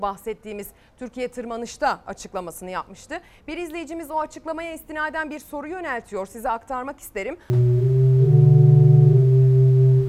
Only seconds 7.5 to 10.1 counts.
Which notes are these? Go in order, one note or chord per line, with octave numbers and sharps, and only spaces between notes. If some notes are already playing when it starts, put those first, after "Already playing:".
Already playing: B2
C3
B2 D3
C3